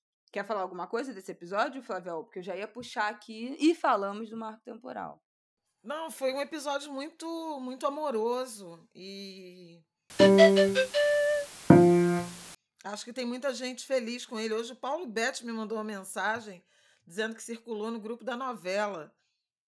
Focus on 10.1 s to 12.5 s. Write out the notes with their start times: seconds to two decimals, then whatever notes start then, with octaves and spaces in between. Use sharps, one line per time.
10.20 G3 D5
10.38 E5
10.57 D5
10.75 C5
10.94 D5
11.70 F3